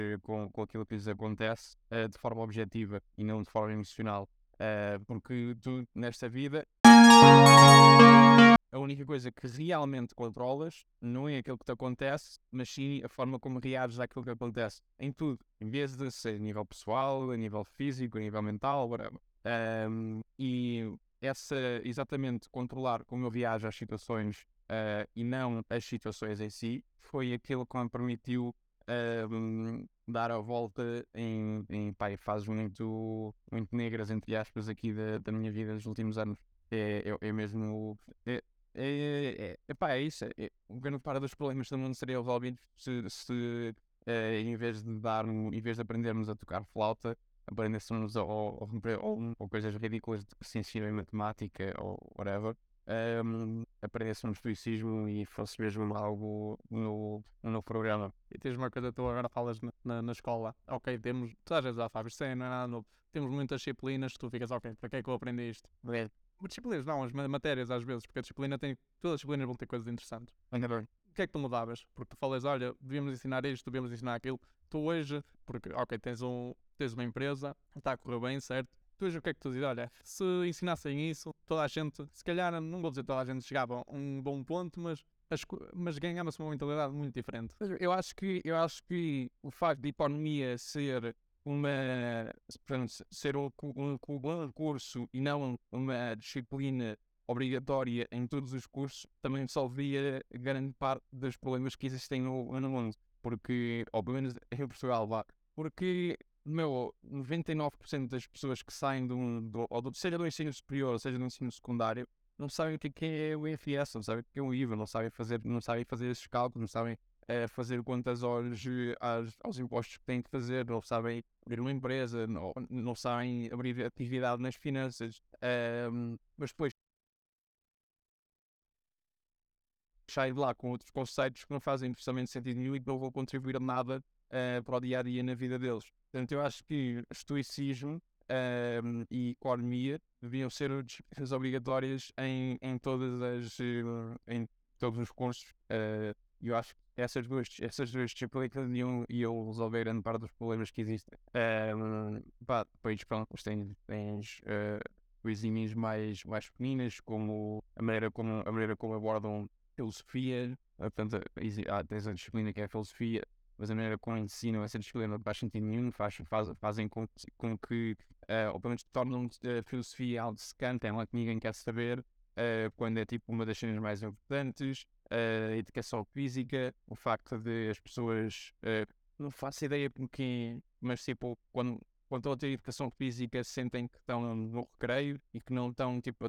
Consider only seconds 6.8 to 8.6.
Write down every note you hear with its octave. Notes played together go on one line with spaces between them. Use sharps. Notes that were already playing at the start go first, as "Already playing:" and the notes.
A#3 G#5
G#5
A#5
C#3
C#6
C#3 A#5
C#6
A#3
A#3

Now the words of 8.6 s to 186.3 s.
a única coisa que realmente controlas não é aquilo que te acontece, mas sim a forma como reages àquilo que acontece. Em tudo. Em vez de ser a nível pessoal, a nível físico, a nível mental, whatever. Um, e essa, exatamente, controlar como eu reajo às situações uh, e não as situações em si, foi aquilo que me permitiu uh, dar a volta em, em, pá, fases muito, muito negras, entre aspas, aqui da, da minha vida nos últimos anos. É, é, é mesmo. É, é, é, epá, é isso. É, um grande parte dos problemas do mundo seriam resolvidos se, se é, em vez de dar, em vez de aprendermos a tocar flauta, aprendêssemos ou, ou, ou, ou coisas ridículas de que se ensinam em matemática ou whatever, um, aprendêssemos estoicismo e fosse mesmo algo no, no programa. E tens uma coisa, tu agora falas na, na, na escola, ok, temos, tu às vezes já sabes, isso não é nada novo, temos muitas disciplinas que tu ficas, ok, para que é que eu aprendi isto? É disciplinas não, as matérias às vezes, porque a disciplina tem, todas as disciplinas vão ter coisas interessantes. O que é que tu mudavas? Porque tu falas, olha, devíamos ensinar isto, devíamos ensinar aquilo. Tu hoje, porque, ok, tens, um, tens uma empresa, está a correr bem, certo? Tu hoje o que é que tu dizes? Olha, se ensinassem isso, toda a gente, se calhar, não vou dizer toda a gente chegava a um bom ponto, mas mas ganhava-se uma mentalidade muito diferente. Eu acho que eu acho que o facto de economia ser uma ser um, um, um curso e não uma disciplina obrigatória em todos os cursos também resolvia grande parte dos problemas que existem no, no mundo. Porque, ou pelo menos em Portugal, vá. Porque, meu, 99% das pessoas que saem do, do, ou do, seja do ensino superior, seja do ensino secundário, não sabem o que é, é o IFS, não sabem o que é o IVA, não sabem fazer, não sabem fazer esses cálculos, não sabem é, fazer contas aos, aos, aos, impostos que têm que fazer, não sabem abrir uma empresa, não, não sabem abrir atividade nas finanças, um, mas depois saem de lá com outros conceitos que não fazem precisamente sentido nenhum e que não vão contribuir a nada uh, para o dia a dia na vida deles. Portanto, eu acho que estoicismo um, e economia deviam ser disciplinas obrigatórias em, em todas as em todos os cursos. Uh, eu acho que essas duas, essas duas disciplinas iam, iam resolver grande parte dos problemas que existem. Um, pá, depois, pronto, tens, tens uh, coisinhas mais, mais pequeninas, como a maneira como, a maneira como abordam filosofia. Portanto, há, tens a disciplina que é a filosofia, mas a maneira como ensinam essa disciplina não faz sentido nenhum, faz, faz, fazem com, com que, uh, ou pelo menos tornam a filosofia algo secante, é lá que ninguém quer saber, uh, quando é tipo uma das cenas mais importantes, a educação física, o facto de as pessoas, uh, não faço ideia porque, mas tipo, quando, quando estão a ter educação física sentem que estão no recreio e que não estão tipo a